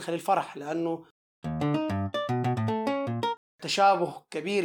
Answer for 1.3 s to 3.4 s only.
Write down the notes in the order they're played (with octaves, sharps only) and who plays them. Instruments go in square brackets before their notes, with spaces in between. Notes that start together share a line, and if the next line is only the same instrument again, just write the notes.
[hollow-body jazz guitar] D#2
D3
D#4
G2
D5
B2
B2
A2
A3
C#4
A#2
A#4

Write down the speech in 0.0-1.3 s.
خليل فرح لأنه